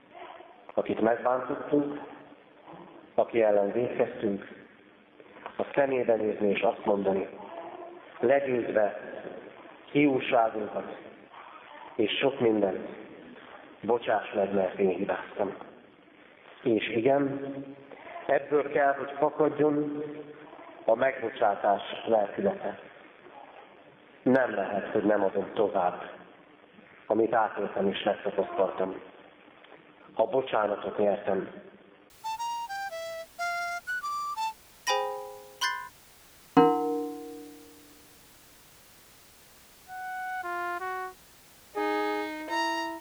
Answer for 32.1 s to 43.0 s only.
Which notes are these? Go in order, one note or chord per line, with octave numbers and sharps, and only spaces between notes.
A5
A#5
G5
E5
F5
F#6
D6
A5
G#4 C5 G5 G#5 B5 A#6
B5 C6 F#6 G6 A6 C7
D4 E4 A#4 F#5 C6
F#5
F4
F#4
D#4 G#4
E4 A#5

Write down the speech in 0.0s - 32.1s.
akit megbántottunk, aki ellen végeztünk, a szemébe nézni és azt mondani, legyőzve hiúságunkat és sok mindent, bocsáss meg, mert én hibáztam. És igen, ebből kell, hogy fakadjon a megbocsátás lelkülete. Nem lehet, hogy nem adom tovább, amit átéltem és megtapasztaltam. Ha bocsánatot nyertem,